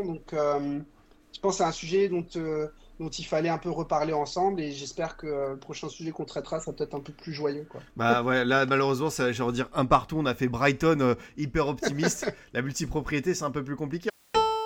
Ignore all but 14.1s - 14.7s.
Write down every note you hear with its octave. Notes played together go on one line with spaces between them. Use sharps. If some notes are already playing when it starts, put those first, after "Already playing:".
A4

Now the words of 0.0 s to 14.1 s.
Donc euh, je pense c'est un sujet dont, euh, dont il fallait un peu reparler ensemble. Et j'espère que le prochain sujet qu'on traitera sera peut-être un peu plus joyeux. Quoi. Bah ouais, là malheureusement, ça, j'ai envie de dire un partout. On a fait Brighton hyper optimiste. la multipropriété, c'est un peu plus compliqué.